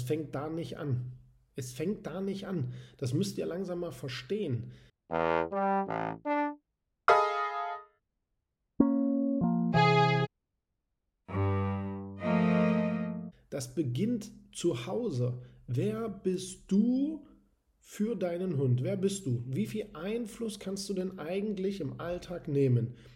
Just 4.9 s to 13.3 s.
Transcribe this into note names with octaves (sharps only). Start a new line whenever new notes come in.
E2
G3
A1
D4
G#4 A4 D#5 F5 B5 D#6
A#3 C#4
F3 A#3
C3 E3 G#4
G2
F3 A3 A#3 D#5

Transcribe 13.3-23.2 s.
Das beginnt zu Hause. Wer bist du für deinen Hund? Wer bist du? Wie viel Einfluss kannst du denn eigentlich im Alltag nehmen?